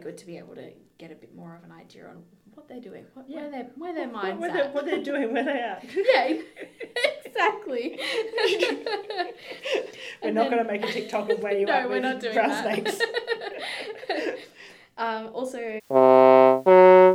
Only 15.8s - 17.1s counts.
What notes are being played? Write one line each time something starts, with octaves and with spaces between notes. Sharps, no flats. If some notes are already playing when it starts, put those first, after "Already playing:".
C3
F#3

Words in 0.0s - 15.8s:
be good to be able to get a bit more of an idea on what they're doing, what, Yeah. where their where their minds at. they're, what they're doing, where they are. yeah, exactly. We're not going to make a TikTok of where you No, are we're with not doing that. snakes. Um, also,